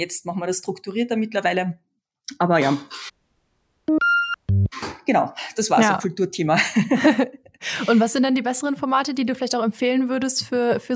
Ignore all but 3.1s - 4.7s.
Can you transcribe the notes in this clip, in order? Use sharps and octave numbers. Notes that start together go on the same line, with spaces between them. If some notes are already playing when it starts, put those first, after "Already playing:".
D#4
F6
G2